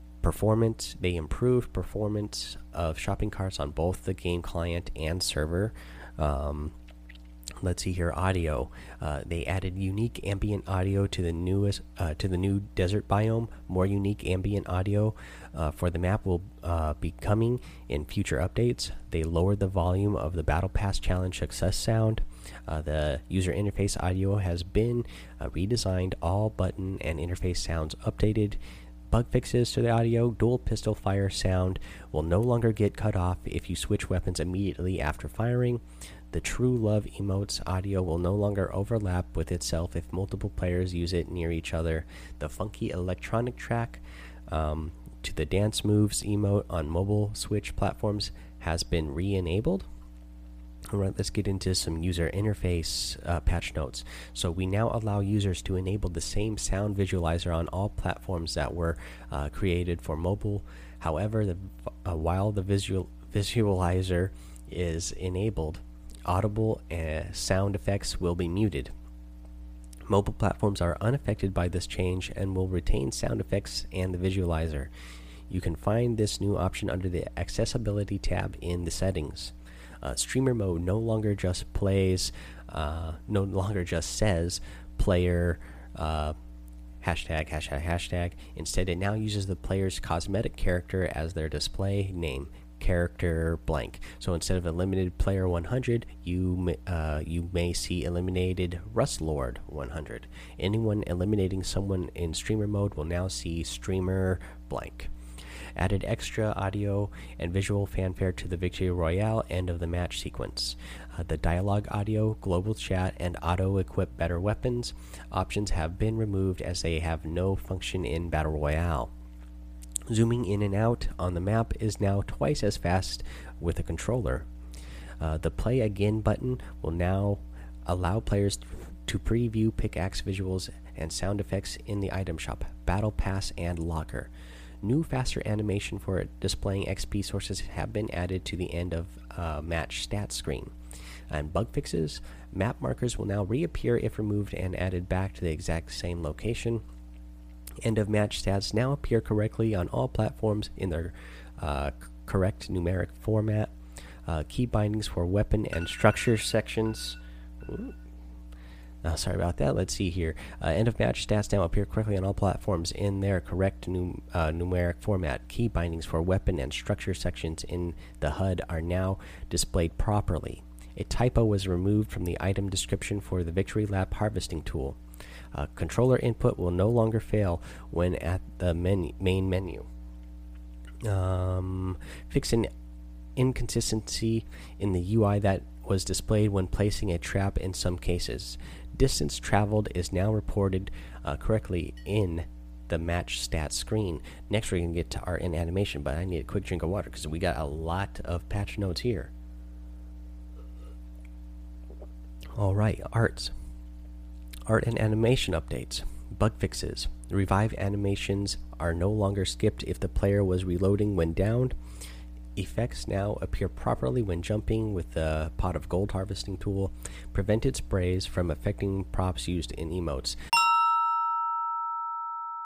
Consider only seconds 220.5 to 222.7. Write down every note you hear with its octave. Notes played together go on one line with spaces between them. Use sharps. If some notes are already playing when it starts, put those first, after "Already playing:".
A#5 E6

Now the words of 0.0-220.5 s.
Performance they improved performance of shopping carts on both the game client and server. Um, let's see here audio. Uh, they added unique ambient audio to the newest uh, to the new desert biome. More unique ambient audio uh, for the map will uh, be coming in future updates. They lowered the volume of the battle pass challenge success sound. Uh, the user interface audio has been uh, redesigned. All button and interface sounds updated. Bug fixes to the audio dual pistol fire sound will no longer get cut off if you switch weapons immediately after firing the True Love emote's audio will no longer overlap with itself if multiple players use it near each other. The funky electronic track um, to the dance moves emote on mobile Switch platforms has been re enabled. All right, let's get into some user interface uh, patch notes. So we now allow users to enable the same sound visualizer on all platforms that were uh, created for mobile. However, the, uh, while the visual visualizer is enabled, audible uh, sound effects will be muted. Mobile platforms are unaffected by this change and will retain sound effects and the visualizer. You can find this new option under the Accessibility tab in the settings. Uh, streamer mode no longer just plays, uh, no longer just says player uh, hashtag hashtag hashtag. Instead, it now uses the player's cosmetic character as their display name character blank. So instead of eliminated player 100, you uh, you may see eliminated Rust Lord 100. Anyone eliminating someone in streamer mode will now see streamer blank. Added extra audio and visual fanfare to the Victory Royale end of the match sequence. Uh, the dialogue audio, global chat, and auto equip better weapons options have been removed as they have no function in Battle Royale. Zooming in and out on the map is now twice as fast with a controller. Uh, the Play Again button will now allow players to preview pickaxe visuals and sound effects in the item shop, Battle Pass, and Locker. New faster animation for displaying XP sources have been added to the end of uh, match stats screen. And bug fixes, map markers will now reappear if removed and added back to the exact same location end of match stats now appear correctly on all platforms in their uh, correct numeric format. Uh, key bindings for weapon and structure sections. Uh, sorry about that. Let's see here. Uh, end of match stats now appear correctly on all platforms in their correct num uh, numeric format. Key bindings for weapon and structure sections in the HUD are now displayed properly. A typo was removed from the item description for the Victory Lap harvesting tool. Uh, controller input will no longer fail when at the menu, main menu. Um, fix an inconsistency in the UI that was displayed when placing a trap in some cases. Distance traveled is now reported uh, correctly in the match stats screen. Next, we're going to get to art and animation, but I need a quick drink of water because we got a lot of patch notes here. All right, arts. Art and animation updates. Bug fixes. Revive animations are no longer skipped if the player was reloading when downed. Effects now appear properly when jumping with the pot of gold harvesting tool. Prevented sprays from affecting props used in emotes.